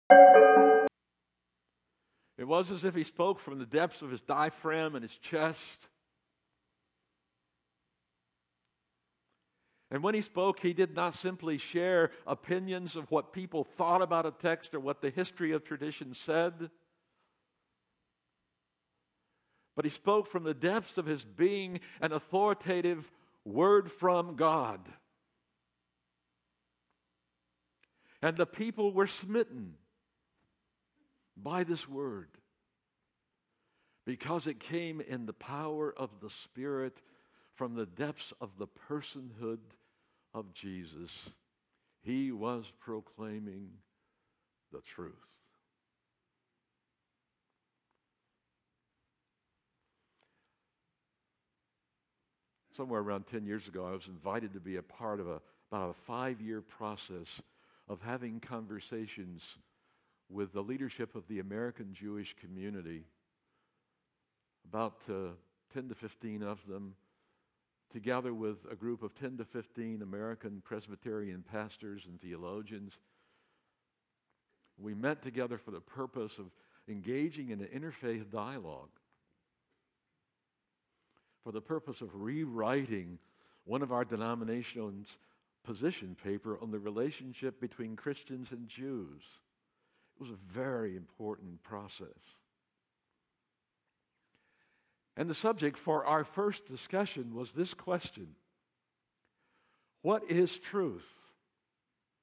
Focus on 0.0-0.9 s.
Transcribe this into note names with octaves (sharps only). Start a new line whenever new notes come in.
C#4 C#5 F#5
A4 C#5
C#4